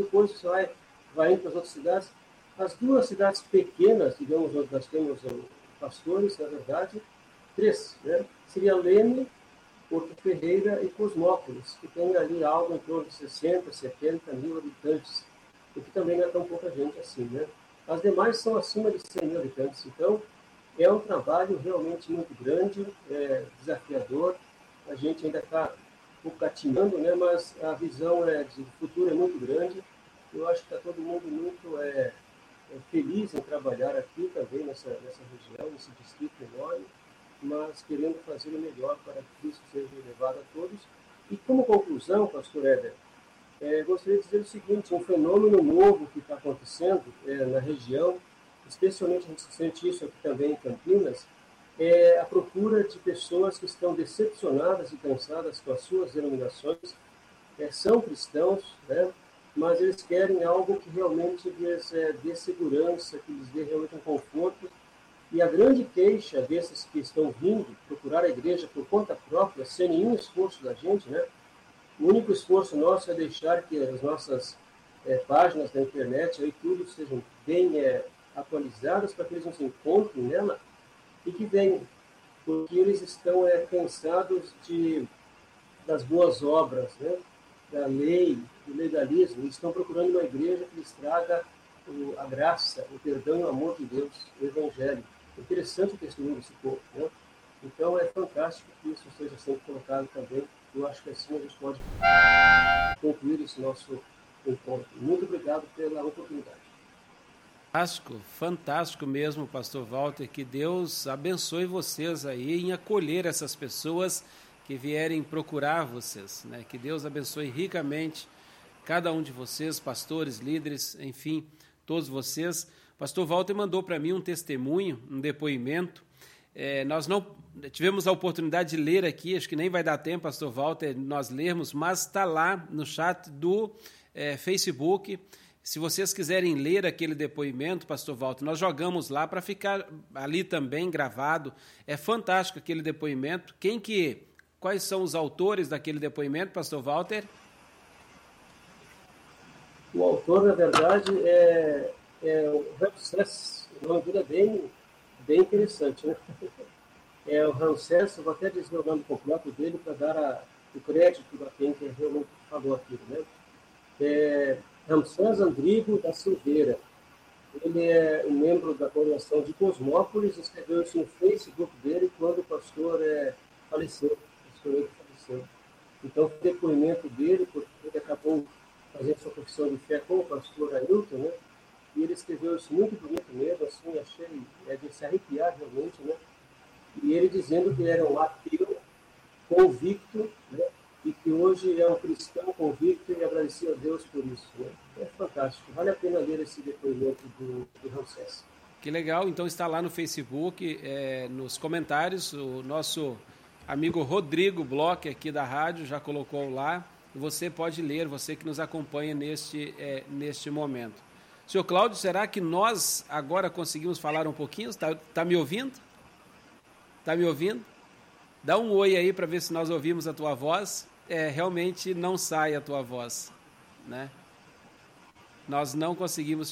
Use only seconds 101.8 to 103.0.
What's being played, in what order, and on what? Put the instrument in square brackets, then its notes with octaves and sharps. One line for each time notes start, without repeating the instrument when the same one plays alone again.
[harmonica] F5 G5